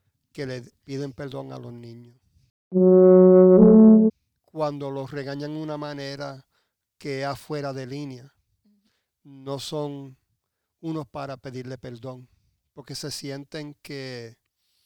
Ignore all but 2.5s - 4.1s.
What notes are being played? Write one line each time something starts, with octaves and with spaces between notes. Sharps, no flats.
F#3
A3